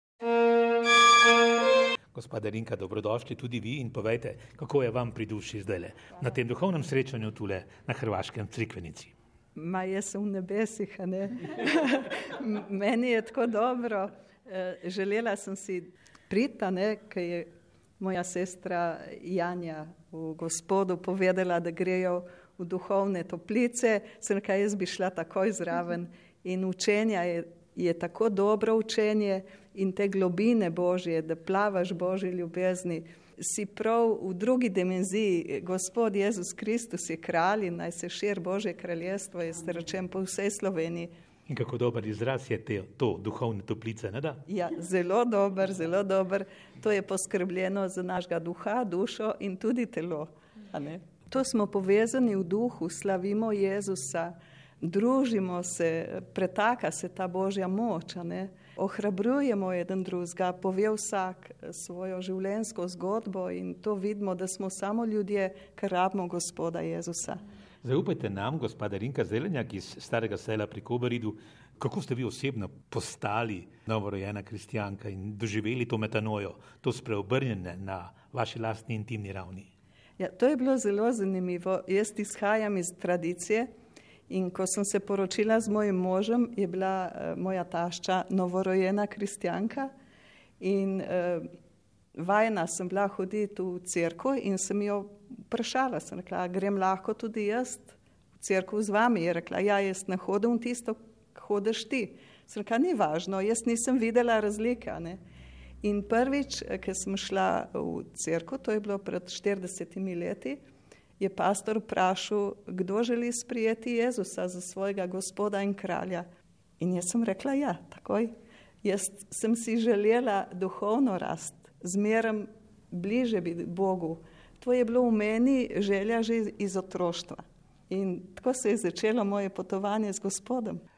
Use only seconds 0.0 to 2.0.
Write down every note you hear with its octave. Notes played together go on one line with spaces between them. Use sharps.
A#3
D6 G#6
A#3
C5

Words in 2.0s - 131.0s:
Gospa Darinka, dobrodošli tudi vi in povejte, kako je vam pri duši zdaj na tem duhovnem srečanju tule na Hrvaškem Crikvenici. Ma jaz sem v nebesih, ne. Meni je tako dobro. E, želela sem si prita, ne, ker je moja sestra Janja v gospodu povedala, da grejo v duhovne toplice, sem kaj jaz bi šla takoj zraven. In učenja je, je tako dobro učenje in te globine Božje, da plavaš Božji ljubezni. Si prav v drugi dimenziji, Gospod Jezus Kristus je kralj in naj se šir Božje kraljestvo, jaz te rečem po vsej Sloveniji. In kako dober izraz je te, to duhovne toplice, ne da? Ja, zelo dober, zelo dober. To je poskrbljeno za našega duha, dušo in tudi telo. To smo povezani v duhu, slavimo Jezusa, družimo se, pretaka se ta Božja moč ohrabrujemo eden drugega, pove vsak svojo življenjsko zgodbo in to vidimo, da smo samo ljudje, ki rabimo gospoda Jezusa. Zaupajte nam, gospoda Rinka Zelenjak iz starega sela pri Kobaridu, kako ste vi osebno postali novorojena kristijanka in doživeli to metanojo, to spreobrnjene na vaši lastni intimni ravni? Ja, to je bilo zelo zanimivo. Jaz izhajam iz tradicije, In ko sem se poročila z mojim možem, je bila uh, moja tašča novorojena kristjanka in uh, vajena sem bila hoditi v crkvu in sem jo vprašala, sem rekla, grem lahko tudi jaz v crkvu z vami. Je rekla, ja, jaz ne hodim tisto, hodiš ti. Sem rekla, ni važno, jaz nisem videla razlike. Ne? In prvič, eh, ko sem šla v crkvu, to je bilo pred 40 leti, je pastor vprašal, kdo želi sprijeti Jezusa za svojega gospoda in kralja. In jaz sem rekla, ja, takoj. Jaz sem si želela duhovno rast, zmerem bliže biti Bogu. To je bilo v meni želja že iz otroštva. In tako se je začelo moje potovanje z gospodom.